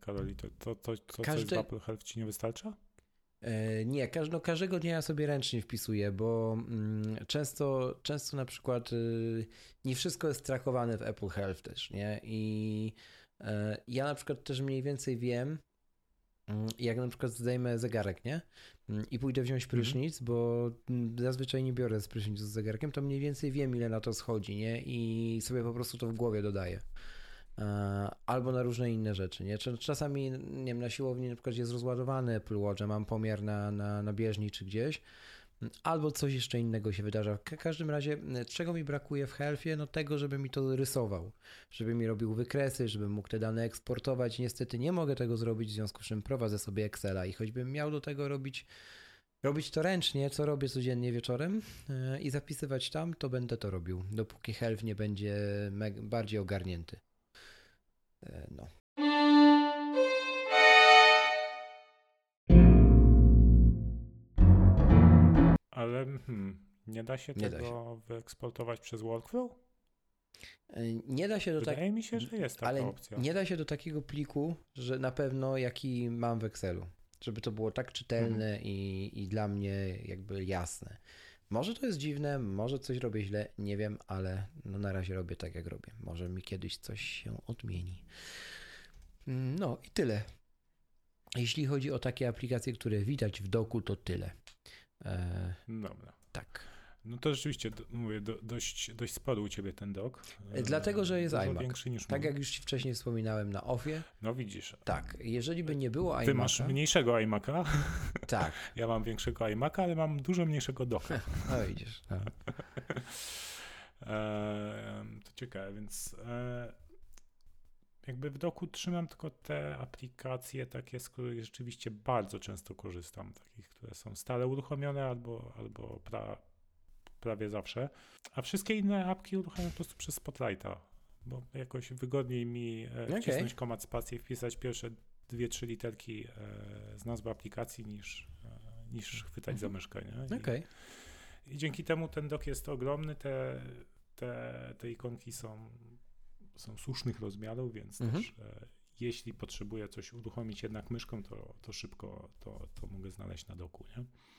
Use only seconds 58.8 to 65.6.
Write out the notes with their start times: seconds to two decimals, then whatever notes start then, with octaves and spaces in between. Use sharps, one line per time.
59.00 D4
59.95 C5
60.49 A4 D#5 F#5
62.50 A#1 A2 C3 F3
64.38 F1 F#2
64.77 D1 C#2
64.90 F2 A#2 E3
65.35 D#1 E3 C#4